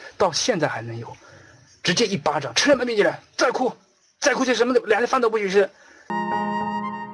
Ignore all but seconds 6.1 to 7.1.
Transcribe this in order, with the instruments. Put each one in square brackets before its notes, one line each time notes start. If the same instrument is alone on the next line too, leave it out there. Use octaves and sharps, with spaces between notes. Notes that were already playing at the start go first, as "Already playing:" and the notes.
Already playing: [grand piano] F3 G#3 [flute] A#5
[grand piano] G#3
G#3
[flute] C6
A#5